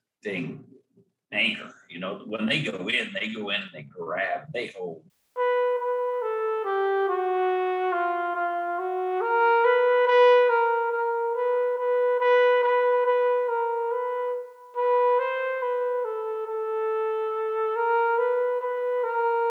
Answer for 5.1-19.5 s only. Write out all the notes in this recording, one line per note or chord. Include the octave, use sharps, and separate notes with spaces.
B4
B4
A4
G4
F#4
F4
F4
F#4
A#4
B4
B4
A#4
A#4
B4
B4
B4
B4
B4
A#4
B4
B4
C5
B4
A4
A4
A#4
B4
B4
A#4